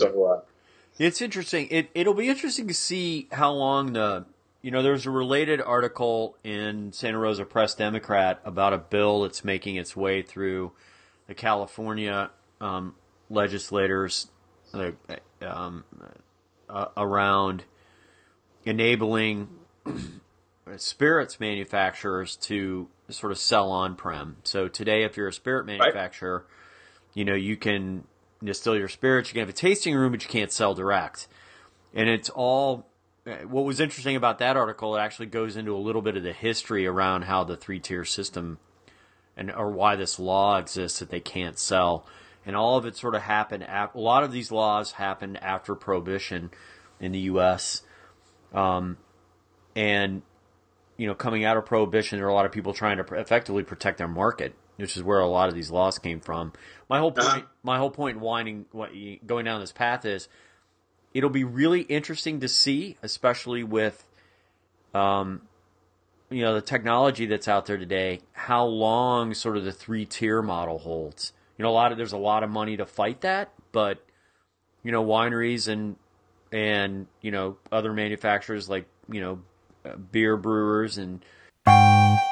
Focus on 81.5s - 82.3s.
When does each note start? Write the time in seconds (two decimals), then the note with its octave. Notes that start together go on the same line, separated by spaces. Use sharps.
81.67 G#2 F#5 G5 C#6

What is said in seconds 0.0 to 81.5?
So uh, It's interesting. It it'll be interesting to see how long the you know there's a related article in Santa Rosa Press Democrat about a bill that's making its way through the California um, legislators uh, um, uh, around enabling spirits manufacturers to sort of sell on prem. So today, if you're a spirit manufacturer, you know you can distill your spirits. You can have a tasting room, but you can't sell direct. And it's all. What was interesting about that article, it actually goes into a little bit of the history around how the three tier system and or why this law exists that they can't sell. And all of it sort of happened. Ap- a lot of these laws happened after prohibition in the U.S. Um, and you know, coming out of prohibition, there are a lot of people trying to effectively protect their market, which is where a lot of these laws came from. My whole point, Uh-huh. my whole point, in winding what going down this path is, it'll be really interesting to see, especially with, um, you know, the technology that's out there today, how long sort of the three tier model holds. You know, a lot of there's a lot of money to fight that, but you know, wineries and and you know other manufacturers like you know uh, beer brewers and